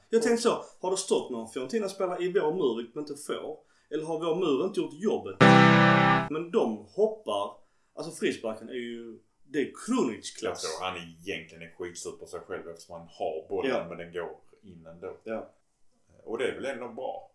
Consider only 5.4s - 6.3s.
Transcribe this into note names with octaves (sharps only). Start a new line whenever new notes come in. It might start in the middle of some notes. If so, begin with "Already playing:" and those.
C3 E3 G3 G4